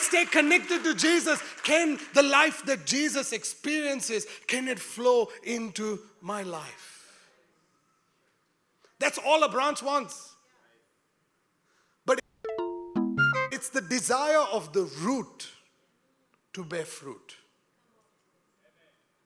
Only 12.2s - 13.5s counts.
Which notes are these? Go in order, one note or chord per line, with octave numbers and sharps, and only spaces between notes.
A4 E5
F4 A#5
G#3 B3 E4
C#3 F6
C5 D#6 B6 C#7